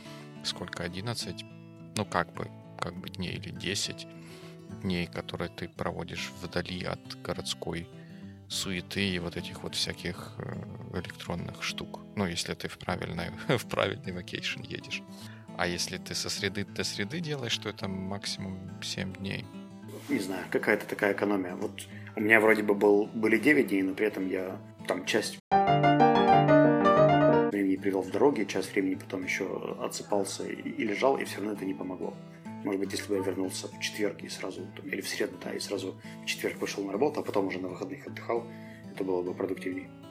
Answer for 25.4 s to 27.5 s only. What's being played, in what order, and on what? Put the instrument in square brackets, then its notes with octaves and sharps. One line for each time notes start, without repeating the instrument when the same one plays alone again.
[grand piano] G3 [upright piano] G5
[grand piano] D3 [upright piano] F5
[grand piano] D4 [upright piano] F5
[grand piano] A#3 [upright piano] G5
[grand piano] G3 [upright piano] G#5
[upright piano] G5
[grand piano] D3 [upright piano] F5
[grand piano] D4 [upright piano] D#5
[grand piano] A#3
[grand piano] G3 [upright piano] D5
[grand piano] D3 [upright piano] D#5
[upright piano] F5
[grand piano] D4
[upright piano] D#5
[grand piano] A#3 [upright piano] A#4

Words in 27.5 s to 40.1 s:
времени привел в дороге, часть времени потом еще отсыпался и, и лежал, и все равно это не помогло. Может быть, если бы я вернулся в четверг и сразу, или в среду, да, и сразу в четверг пошел на работу, а потом уже на выходных отдыхал, это было бы продуктивнее.